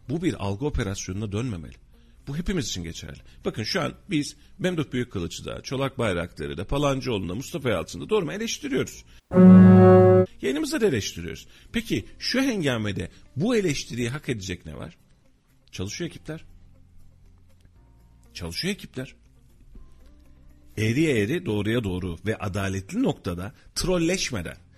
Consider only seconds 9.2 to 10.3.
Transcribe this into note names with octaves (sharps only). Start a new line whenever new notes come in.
G#2 F#3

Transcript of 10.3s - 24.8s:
Yayınımızda da eleştiriyoruz. Peki şu hengamede bu eleştiriyi hak edecek ne var? Çalışıyor ekipler. Çalışıyor ekipler. Eğriye eğri doğruya doğru ve adaletli noktada trolleşmeden,